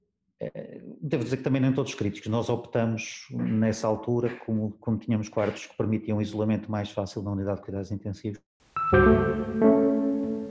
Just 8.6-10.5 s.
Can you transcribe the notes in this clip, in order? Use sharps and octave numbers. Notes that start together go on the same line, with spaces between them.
E6
C#2 G2 F#4 C5 D6 G6
A3
A3 C#4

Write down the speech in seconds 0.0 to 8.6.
Devo dizer que também nem todos críticos, nós optamos nessa altura, como, como tínhamos quartos que permitiam um isolamento mais fácil na unidade de cuidados intensivos,